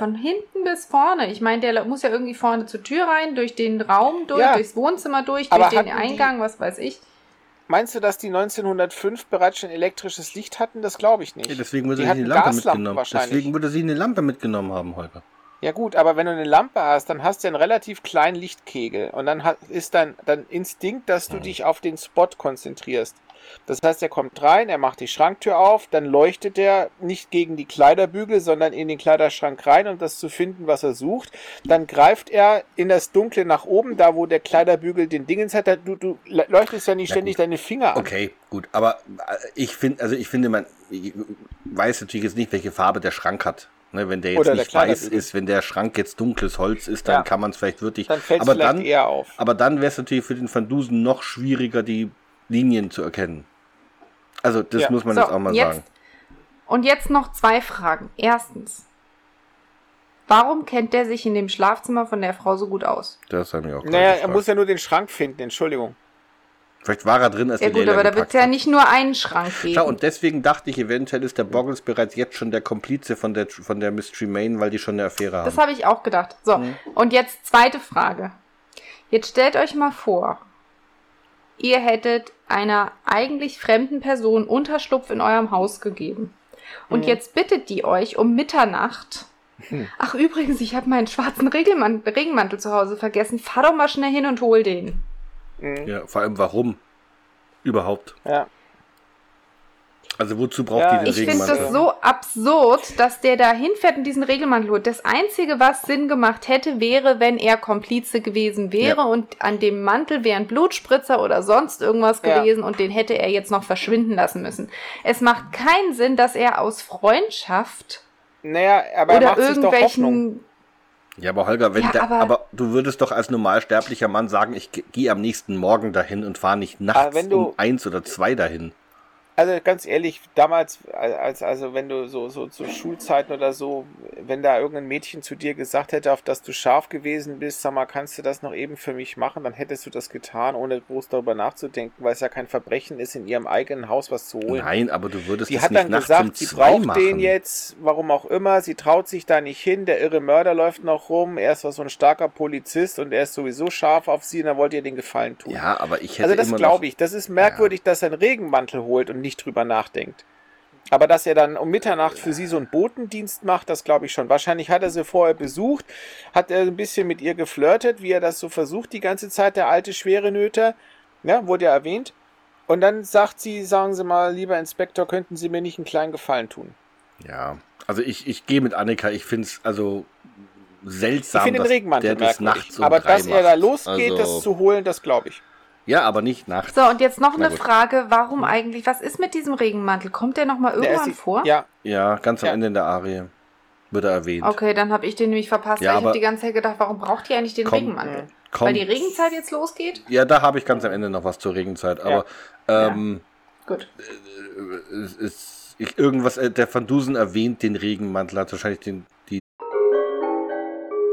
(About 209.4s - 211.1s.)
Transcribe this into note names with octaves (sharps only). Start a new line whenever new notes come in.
A#4 A#5 B5
G4 G#4 C5 F#5
C#4 C#5 D5 F5 C#6
E4 A#4 C5 G5 A5
C#5 D5 F5 G5
G#4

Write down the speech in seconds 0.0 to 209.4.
von hinten bis vorne. Ich meine, der muss ja irgendwie vorne zur Tür rein, durch den Raum durch, Ja. durchs Wohnzimmer durch, Aber durch den hatten die- Eingang, was weiß ich. Meinst du, dass die 1905 bereits schon elektrisches Licht hatten? Das glaube ich nicht. Ja, deswegen würde sie eine Lampe Gaslampen mitgenommen. Deswegen würde sie eine Lampe mitgenommen haben, Holger. Ja gut, aber wenn du eine Lampe hast, dann hast du einen relativ kleinen Lichtkegel und dann ist dein, dein Instinkt, dass du dich auf den Spot konzentrierst. Das heißt, er kommt rein, er macht die Schranktür auf, dann leuchtet er nicht gegen die Kleiderbügel, sondern in den Kleiderschrank rein, um das zu finden, was er sucht. Dann greift er in das Dunkle nach oben, da wo der Kleiderbügel den Dingens hat. Du, du leuchtest ja nicht ständig deine Finger an. Okay, gut. Aber äh, ich finde, also ich finde, man ich weiß natürlich jetzt nicht, welche Farbe der Schrank hat. Ne, wenn der jetzt Oder der nicht weiß Kleiderbügel. ist, wenn der Schrank jetzt dunkles Holz ist, dann Ja. kann man es vielleicht wirklich. Dann fällt es aber vielleicht dann, eher auf. aber dann wäre es natürlich für den Van Dusen noch schwieriger, die Linien zu erkennen. Also das Ja. muss man So, jetzt auch mal jetzt- sagen. Und jetzt noch zwei Fragen. Erstens, warum kennt der sich in dem Schlafzimmer von der Frau so gut aus? Das haben wir auch Naja, er muss ja nur den Schrank finden, Entschuldigung. Vielleicht war er drin, als Ja gut, aber da wird es ja nicht nur einen Schrank geben. Schau, und deswegen dachte ich, eventuell ist der Boggles bereits jetzt schon der Komplize von der, von der Miss Tremaine, weil die schon eine Affäre haben. Das habe ich auch gedacht. So, und jetzt zweite Frage. Jetzt stellt euch mal vor, ihr hättet einer eigentlich fremden Person Unterschlupf in eurem Haus gegeben. Und jetzt bittet die euch um Mitternacht. Ach übrigens, ich habe meinen schwarzen Regenmantel zu Hause vergessen. Fahr doch mal schnell hin und hol den. Mhm. Ja, vor allem warum? Überhaupt. Ja. Also wozu braucht Ja, die den Ich finde Regenmantel? das so absurd, dass der da hinfährt und diesen Regelmantel holt. Das Einzige, was Sinn gemacht hätte, wäre, wenn er Komplize gewesen wäre Ja. und an dem Mantel wäre ein Blutspritzer oder sonst irgendwas Ja. gewesen und den hätte er jetzt noch verschwinden lassen müssen. Es macht keinen Sinn, dass er aus Freundschaft Naja, aber er oder macht sich doch Hoffnung. irgendwelchen Ja, aber Holger, wenn Ja, der, aber, aber- du würdest doch als normalsterblicher Mann sagen, ich ge- gehe am nächsten Morgen dahin und fahre nicht nachts du- um eins oder zwei dahin. Also ganz ehrlich, damals, als, also wenn du so, so zu Schulzeiten oder so, wenn da irgendein Mädchen zu dir gesagt hätte, auf das du scharf gewesen bist, sag mal, kannst du das noch eben für mich machen, dann hättest du das getan, ohne groß darüber nachzudenken, weil es ja kein Verbrechen ist, in ihrem eigenen Haus was zu holen. Nein, aber du würdest Sie das hat nicht dann nachts um gesagt, sie zwei braucht machen. den jetzt, warum auch immer. Sie traut sich da nicht hin. Der irre Mörder läuft noch rum. Er ist so ein starker Polizist und er ist sowieso scharf auf sie und er wollte ihr den Gefallen tun. Ja, aber ich hätte also das glaube ich. Das ist merkwürdig, dass er einen Regenmantel holt und nicht drüber nachdenkt. Aber dass er dann um Mitternacht für sie so einen Botendienst macht, das glaube ich schon. Wahrscheinlich hat er sie vorher besucht, hat er ein bisschen mit ihr geflirtet, wie er das so versucht die ganze Zeit, der alte schwere Nöter. Ja, wurde ja erwähnt. Und dann sagt sie, sagen Sie mal, lieber Inspektor, könnten Sie mir nicht einen kleinen Gefallen tun? Ja, also ich, ich gehe mit Annika, ich finde es also seltsam, Ich finde den dass der das nachts um Aber dass er da losgeht, also, das zu holen, das glaube ich. Ja, aber nicht nachts. So, und jetzt noch Na eine gut. Frage, warum eigentlich, was ist mit diesem Regenmantel? Kommt der nochmal Der ist irgendwann die- vor? Ja, Ja, ganz am Ja. Ende in der Arie wird er erwähnt. Okay, dann habe ich den nämlich verpasst, Ja, weil ich habe die ganze Zeit gedacht, warum braucht ihr eigentlich den Komm, Regenmantel? Komm, Weil die Regenzeit jetzt losgeht? ja, da habe ich ganz am Ende noch was zur Regenzeit, aber ähm, Gut. es ist ich, irgendwas, äh, der Van Dusen erwähnt den Regenmantel, hat wahrscheinlich den, die